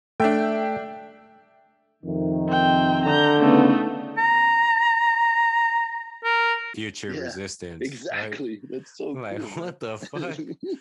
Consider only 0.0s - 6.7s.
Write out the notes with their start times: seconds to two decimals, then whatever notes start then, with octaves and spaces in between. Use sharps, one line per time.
0.20 A3 D4 E5 G5
2.04 F2 C3 D#3
2.48 C4 G5
3.06 D3 A#5 G6
3.40 C#3 A3 B3 D#4
4.18 A#5
6.24 A#4